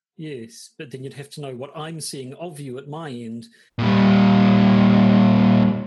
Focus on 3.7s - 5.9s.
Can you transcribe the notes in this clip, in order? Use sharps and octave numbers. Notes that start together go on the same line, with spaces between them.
A#2 G3